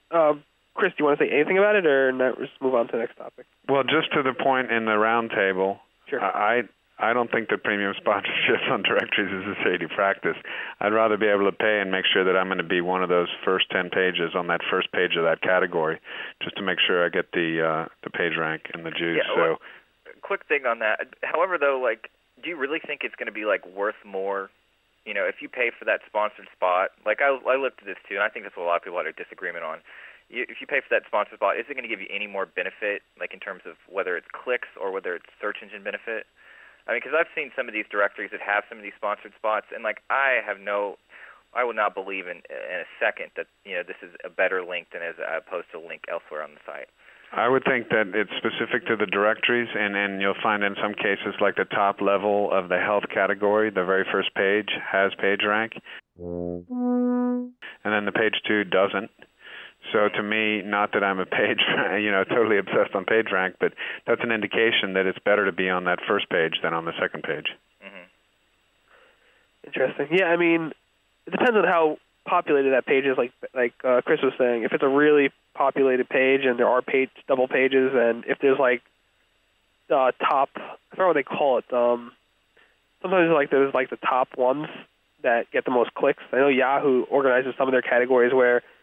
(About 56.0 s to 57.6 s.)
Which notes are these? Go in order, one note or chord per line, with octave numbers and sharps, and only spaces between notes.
F2
B3